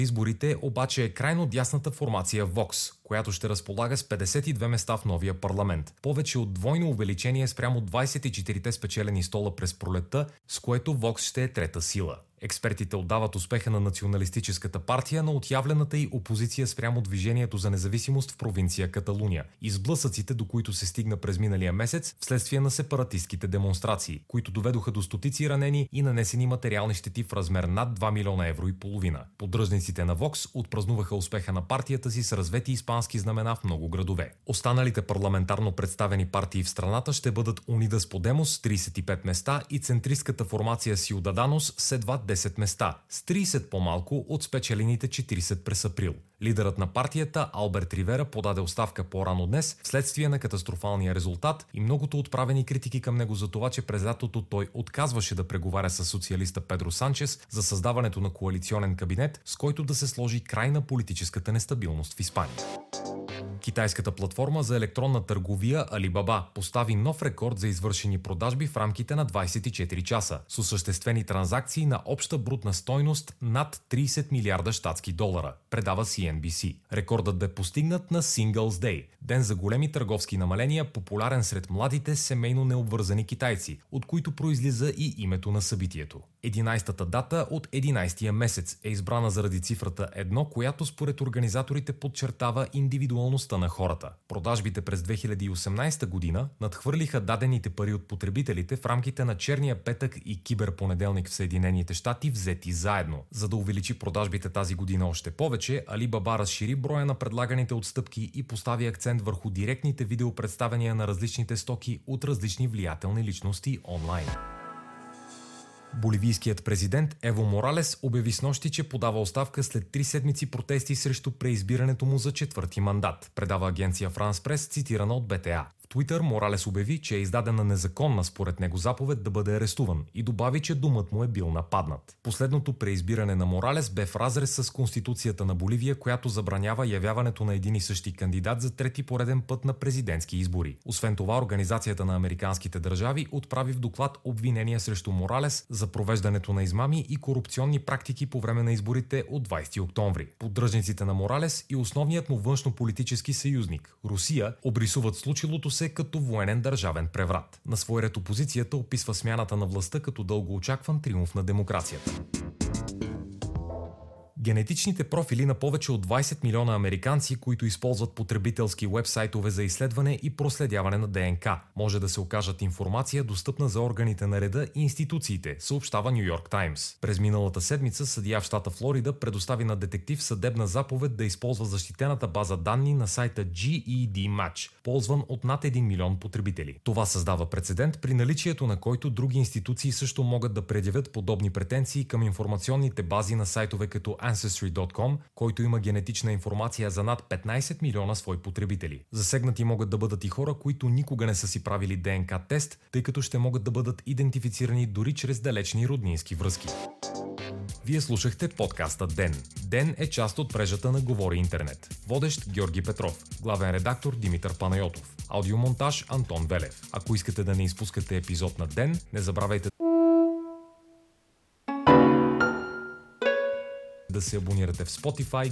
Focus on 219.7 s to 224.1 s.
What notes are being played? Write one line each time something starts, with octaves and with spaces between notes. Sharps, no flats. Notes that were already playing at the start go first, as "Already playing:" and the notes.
E4
C#4
D#2 C#3 F#4 B4 D5 B5
F6
B4 C#5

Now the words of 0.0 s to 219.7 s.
изборите обаче е крайно дясната формация Vox, която ще разполага с 52 места в новия парламент. Повече от двойно увеличение спрямо 24-те спечелени стола през пролетта, с което Vox ще е трета сила. Експертите отдават успеха на националистическата партия на отявлената и опозиция спрямо движението за независимост в провинция Каталуния и сблъсъците, до които се стигна през миналия месец вследствие на сепаратистските демонстрации, които доведоха до стотици ранени и нанесени материални щети в размер над 2 милиона евро и половина. Поддръжниците на Вокс отпразнуваха успеха на партията си с развети испански знамена в много градове. Останалите парламентарно представени партии в страната ще бъдат Унидас Подемос с 35 места и центристската формация Сиудаданос с едва 10 места, с 30 по-малко от спечелените 40 през април. Лидерът на партията Алберт Ривера подаде оставка по-рано днес вследствие на катастрофалния резултат и многото отправени критики към него за това, че през лятото той отказваше да преговаря с социалиста Педро Санчес за създаването на коалиционен кабинет, с който да се сложи край на политическата нестабилност в Испания. Китайската платформа за електронна търговия Alibaba постави нов рекорд за извършени продажби в рамките на 24 часа, с осъществени транзакции на обща брутна стойност над 30 милиарда щатски долара, предава CNBC. Рекордът бе постигнат на Singles Day, ден за големи търговски намаления, популярен сред младите семейно необвързани китайци, от които произлиза и името на събитието. 11-та дата от 11-я месец е избрана заради цифрата 1, която според организаторите подчертава индивидуалността на хората. Продажбите през 2018 година надхвърлиха дадените пари от потребителите в рамките на черния петък и киберпонеделник в Съединените щати взети заедно. За да увеличи продажбите тази година още повече, Alibaba разшири броя на предлаганите отстъпки и постави акцент върху директните видеопредставения на различните стоки от различни влиятелни личности онлайн. Боливийският президент Ево Моралес обяви с нощи, че подава оставка след три седмици протести срещу преизбирането му за четвърти мандат, предава агенция Франс Прес, цитирана от БТА. Твитър Моралес обяви, че е издадена незаконна според него заповед да бъде арестуван и добави, че думът му е бил нападнат. Последното преизбиране на Моралес бе в разрез с Конституцията на Боливия, която забранява явяването на един и същи кандидат за трети пореден път на президентски избори. Освен това, Организацията на американските държави отправи в доклад обвинения срещу Моралес за провеждането на измами и корупционни практики по време на изборите от 20 октомври. Поддръжниците на Моралес и основният му външно-политически съюзник Русия обрисуват случилото се като военен държавен преврат. На свой ред опозицията описва смяната на властта като дълго очакван триумф на демокрацията. Генетичните профили на повече от 20 милиона американци, които използват потребителски вебсайтове за изследване и проследяване на ДНК, може да се окажат информация достъпна за органите на реда и институциите, съобщава Нью Йорк Таймс. През миналата седмица съдия в щата Флорида предостави на детектив съдебна заповед да използва защитената база данни на сайта GED Match, ползван от над 1 милион потребители. Това създава прецедент, при наличието на който други институции също могат да предявят подобни претенции към информационните бази на сайтове като Ancestry.com, който има генетична информация за над 15 милиона свои потребители. Засегнати могат да бъдат и хора, които никога не са си правили ДНК тест, тъй като ще могат да бъдат идентифицирани дори чрез далечни роднински връзки. Вие слушахте подкаста Ден. Ден е част от прежата на Говори Интернет. Водещ Георги Петров. Главен редактор Димитър Панайотов. Аудиомонтаж Антон Велев. Ако искате да не изпускате епизод на Ден, не забравяйте